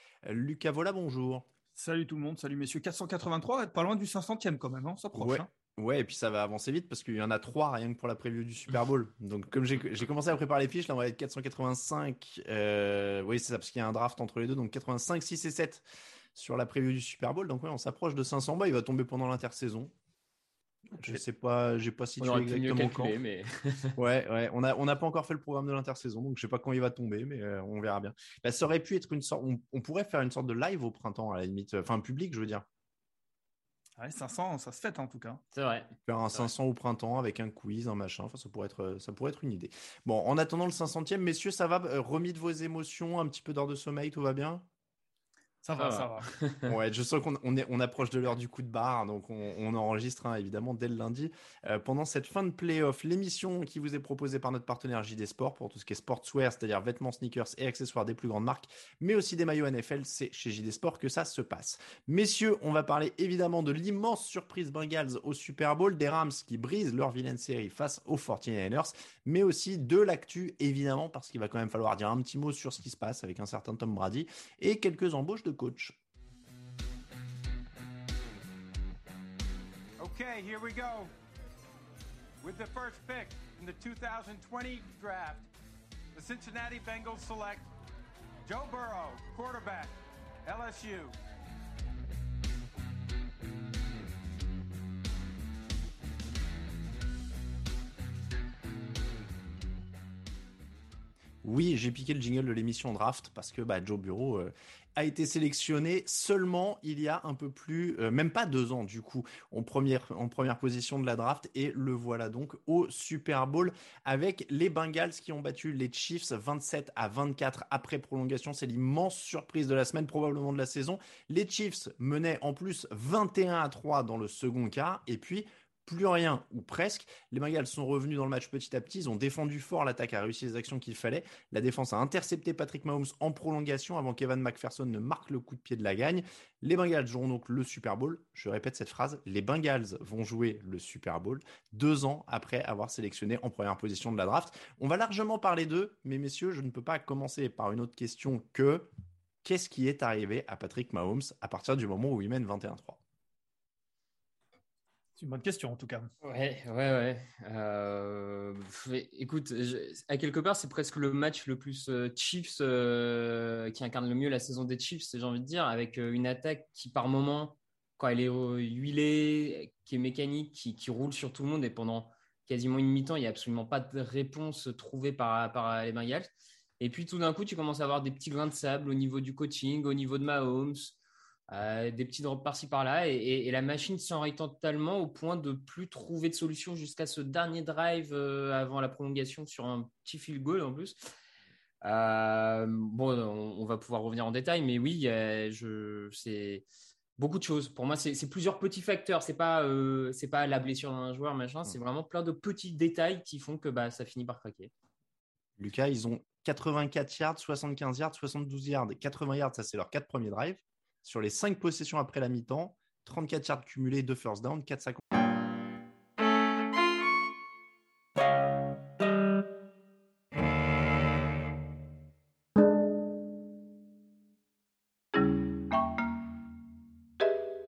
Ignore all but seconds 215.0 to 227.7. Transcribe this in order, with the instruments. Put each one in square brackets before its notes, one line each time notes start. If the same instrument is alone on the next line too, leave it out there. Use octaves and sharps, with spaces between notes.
[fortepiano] G2 A#2 G5
[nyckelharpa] A3 C#4
F4 C6
C#6
[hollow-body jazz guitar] C#2 C#5 D#5 F5
G3 D#5
[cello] D#2 D3
[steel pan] G#3 D4
[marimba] D#2 C#3 G3 C#4 E4 G#4
E2 A#3 E5 G5 C#6
A#3 F6
G4 G#4 B4 D#5 E5